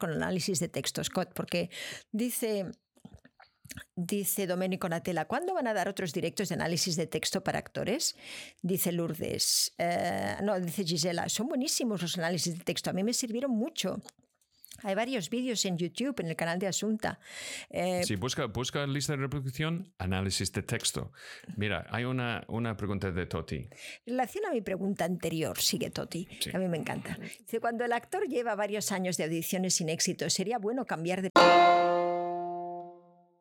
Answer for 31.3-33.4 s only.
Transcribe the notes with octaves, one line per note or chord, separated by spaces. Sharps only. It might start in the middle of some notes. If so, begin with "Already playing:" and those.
F3 F#3 F4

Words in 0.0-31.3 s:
con el análisis de texto, Scott, porque dice Dice Domenico Natella, ¿cuándo van a dar otros directos de análisis de texto para actores? Dice Lourdes. Eh, no, dice Gisela, son buenísimos los análisis de texto, a mí me sirvieron mucho Hay varios vídeos en YouTube, en el canal de Asunta. Eh, sí, busca, busca lista de reproducción, análisis de texto. Mira, hay una, una pregunta de Toti. Relación a mi pregunta anterior, sigue Toti, a mí me encanta. Dice, cuando el actor lleva varios años de audiciones sin éxito, ¿sería bueno cambiar de